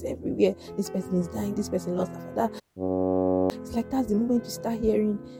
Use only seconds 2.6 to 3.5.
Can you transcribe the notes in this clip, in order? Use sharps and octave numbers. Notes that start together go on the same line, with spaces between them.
F#2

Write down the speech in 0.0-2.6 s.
everywhere. This person is dying, this person lost after that.